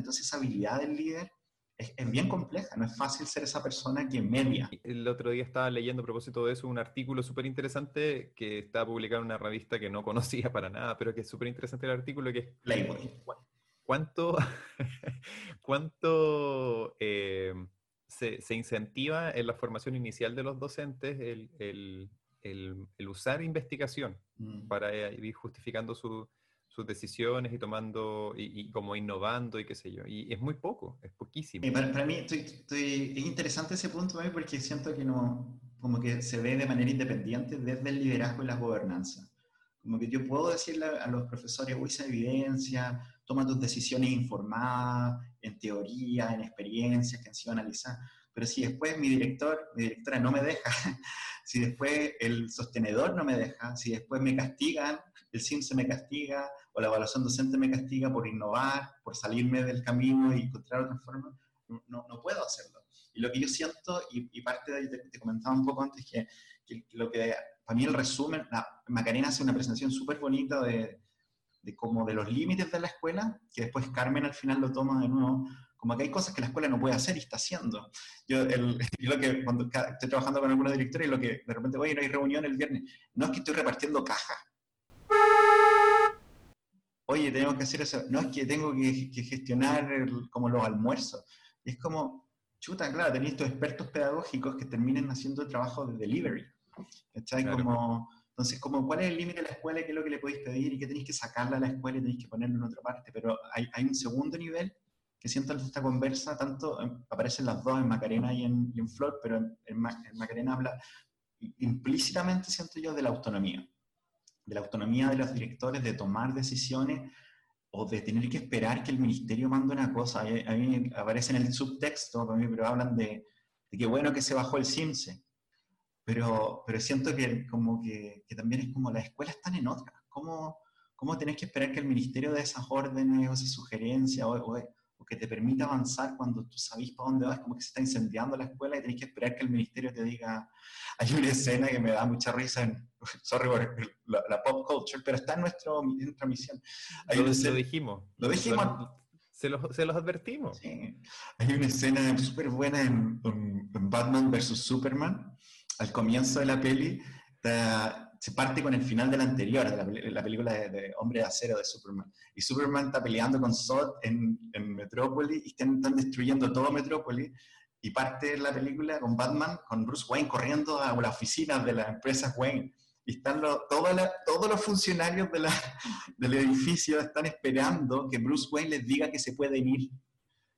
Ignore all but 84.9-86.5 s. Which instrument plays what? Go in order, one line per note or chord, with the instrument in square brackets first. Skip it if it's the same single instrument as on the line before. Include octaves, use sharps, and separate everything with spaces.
[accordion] G#4 A4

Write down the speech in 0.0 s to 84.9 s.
Entonces esa habilidad del líder es, bien compleja, no es fácil ser esa persona que media. El otro día estaba leyendo a propósito de eso un artículo súper interesante que está publicado en una revista que no conocía para nada, pero que es súper interesante el artículo que es... Playboy. ¿Cuánto, cuánto eh, se, se, incentiva en la formación inicial de los docentes el, el, el, usar investigación mm. para ir justificando su, sus decisiones y tomando y, como innovando y qué sé yo. Y es muy poco, es poquísimo. para, mí estoy, es interesante ese punto porque siento que no, como que se ve de manera independiente desde el liderazgo y la gobernanza. Como que yo puedo decirle a los profesores, usa evidencia, toma tus decisiones informadas, en teoría, en experiencias que han sido analizadas, pero si después mi director, mi directora no me deja, si después el sostenedor no me deja, si después me castigan, el se me castiga o la evaluación docente me castiga por innovar, por salirme del camino y encontrar otra forma, no, no puedo hacerlo. Y lo que yo siento, y, parte de ahí te, comentaba un poco antes, que, que, lo que para mí el resumen, la, Macarena hace una presentación súper bonita de, de como de los límites de la escuela, que después Carmen al final lo toma de nuevo, como que hay cosas que la escuela no puede hacer y está haciendo. Yo, el, lo que cuando estoy trabajando con algunos directores, lo que de repente, oye, no hay reunión el viernes, no es que estoy repartiendo cajas,